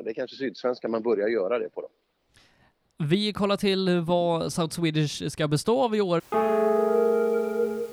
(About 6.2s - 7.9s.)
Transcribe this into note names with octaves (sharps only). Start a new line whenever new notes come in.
A3 G#4
A#4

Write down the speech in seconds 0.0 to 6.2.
Det är kanske Sydsvenska man börjar göra det på. Då. Vi kollar till vad South Swedish ska bestå av i år.